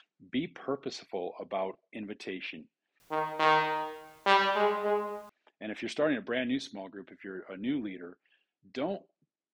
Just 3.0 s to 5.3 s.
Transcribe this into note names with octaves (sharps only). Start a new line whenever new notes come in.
D#3
D#3
G3
G#3
G#3